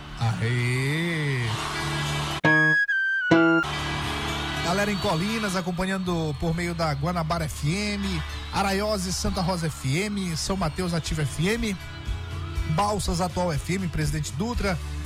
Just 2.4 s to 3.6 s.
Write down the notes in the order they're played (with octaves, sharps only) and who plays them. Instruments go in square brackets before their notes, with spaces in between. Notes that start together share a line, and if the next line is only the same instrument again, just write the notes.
[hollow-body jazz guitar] D#3 D#4 [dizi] G#6
[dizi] G#6
G6
F#6
[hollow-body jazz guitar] E3 E4 [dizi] F#6
[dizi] F6